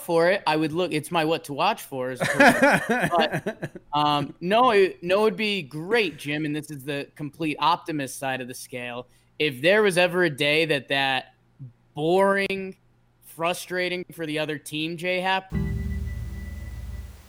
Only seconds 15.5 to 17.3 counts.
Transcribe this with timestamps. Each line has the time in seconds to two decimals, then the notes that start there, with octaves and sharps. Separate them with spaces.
15.52 A#1 D#2 A2 G3 B6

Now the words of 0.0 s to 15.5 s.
for it. I would look. It's my what to watch for. Is but, um, no, it, no, it'd be great, Jim. And this is the complete optimist side of the scale. If there was ever a day that that boring, frustrating for the other team J Happ